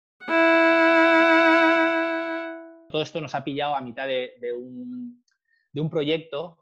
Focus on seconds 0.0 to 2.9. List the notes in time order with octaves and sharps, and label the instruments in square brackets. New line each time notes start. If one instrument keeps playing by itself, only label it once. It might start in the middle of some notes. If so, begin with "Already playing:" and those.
[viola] E4 F#5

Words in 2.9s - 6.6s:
todo esto nos ha pillado a mitad de, un, de un, proyecto